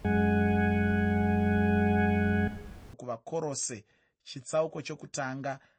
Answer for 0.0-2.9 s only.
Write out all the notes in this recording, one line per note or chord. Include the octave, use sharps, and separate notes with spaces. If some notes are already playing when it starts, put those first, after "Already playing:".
F#2 G#3 F#5 G#5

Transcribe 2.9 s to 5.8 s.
kuvakorose chitsauko chokutanga